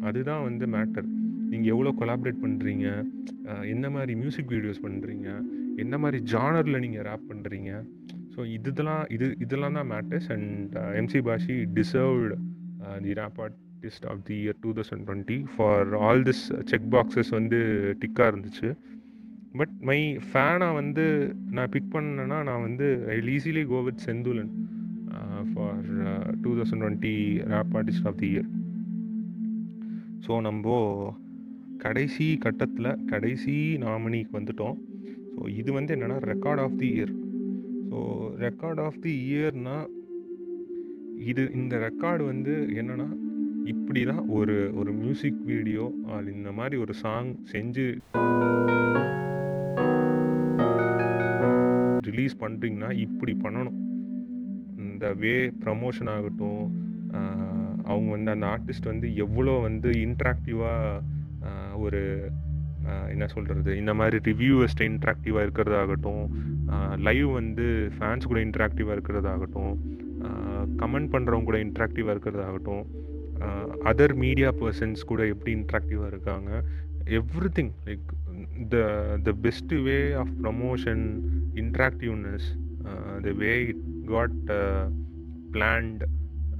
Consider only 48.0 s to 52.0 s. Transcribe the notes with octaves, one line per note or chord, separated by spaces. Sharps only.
A#2 G#3 B3 B4
A#4
A#4
C#3 F#3 C#4 C#5
D#3 F#3 B3 C#5
A#2 F#3 A#3 C#4 D#5
F#5
G#5
F#5
B2 F#3 B3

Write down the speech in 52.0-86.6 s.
ரிலீஸ் பண்ணுறீங்கன்னா இப்படி பண்ணணும். இந்த வே ப்ரமோஷன் ஆகட்டும் அவங்க வந்து அந்த ஆர்டிஸ்ட் வந்து எவ்வளோ வந்து இன்ட்ராக்டிவாக ஒரு என்ன சொல்கிறது இந்த மாதிரி ரிவ்யூவர்ஸ்ட்டு இன்ட்ராக்டிவாக இருக்கிறதாகட்டும் லைவ் வந்து ஃபேன்ஸ் கூட இன்ட்ராக்டிவாக இருக்கிறதாகட்டும் கமெண்ட் பண்ணுறவங்க கூட இன்ட்ராக்டிவாக இருக்கிறதாகட்டும் அதர் மீடியா பர்சன்ஸ் கூட எப்படி இன்ட்ராக்டிவாக இருக்காங்க? Everything like the the best way of promotion interactiveness the way it got planned